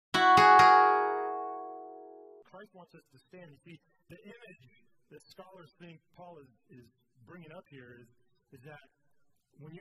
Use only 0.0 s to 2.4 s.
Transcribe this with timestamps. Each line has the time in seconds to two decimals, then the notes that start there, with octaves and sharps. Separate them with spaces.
0.14 E4 F#4
0.37 F#4 G#4
0.59 G#4 A#4